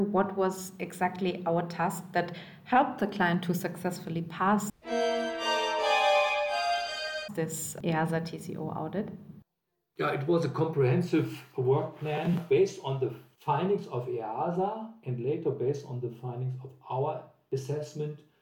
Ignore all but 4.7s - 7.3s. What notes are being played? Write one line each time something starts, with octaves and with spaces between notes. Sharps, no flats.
A#3 E4 G6
A4 C5 D#5 A#5 D6 G6
D5 G5 G#5 C6 D6 D#6
F5 D#6 G6
D#5 G6